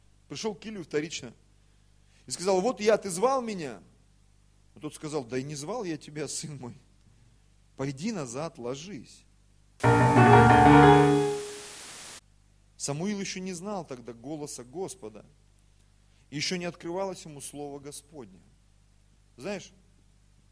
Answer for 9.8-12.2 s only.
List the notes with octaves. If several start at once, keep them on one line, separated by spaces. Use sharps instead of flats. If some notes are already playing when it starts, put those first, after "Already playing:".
A#1 A#4
A#1
A#2 F#4
G#4
D2 A#4
D2
D3
A#4
G#4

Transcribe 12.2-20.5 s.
Самуил еще не знал тогда голоса Господа– еще не открывалось ему Слово Господне. Знаешь,